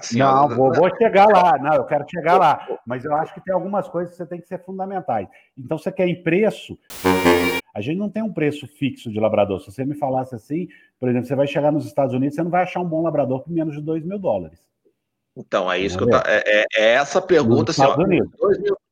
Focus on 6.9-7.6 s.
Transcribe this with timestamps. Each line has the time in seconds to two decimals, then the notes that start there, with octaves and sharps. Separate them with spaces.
7.05 F#2 A#4
7.25 F2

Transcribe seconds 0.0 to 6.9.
Assim, não, ó, vou, vou, chegar lá. Não, eu quero chegar lá. Mas eu acho que tem algumas coisas que você tem que ser fundamentais. Então, você quer em preço?